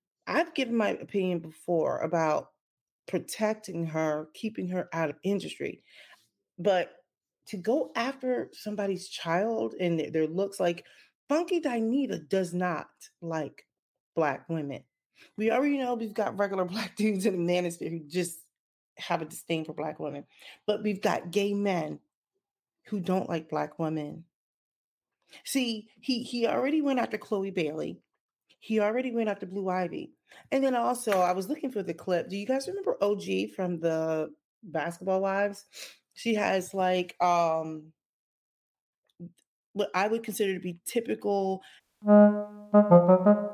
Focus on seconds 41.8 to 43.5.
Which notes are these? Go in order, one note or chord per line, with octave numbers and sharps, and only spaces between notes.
G#3
G#3
F3
F#3
G#3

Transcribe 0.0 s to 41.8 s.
I've given my opinion before about protecting her, keeping her out of industry. But to go after somebody's child and their, looks like Funky Dineva does not like black women. We already know we've got regular black dudes in the manosphere who just have a disdain for black women, but we've got gay men who don't like black women. See, he he already went after Chloe Bailey. He already went after Blue Ivy. And then also, I was looking for the clip. Do you guys remember OG from the Basketball Wives? She has like um what I would consider to be typical